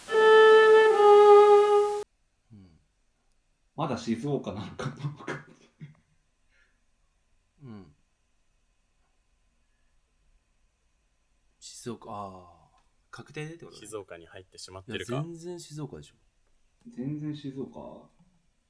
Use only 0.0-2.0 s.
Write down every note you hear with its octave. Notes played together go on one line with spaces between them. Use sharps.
A4
G#4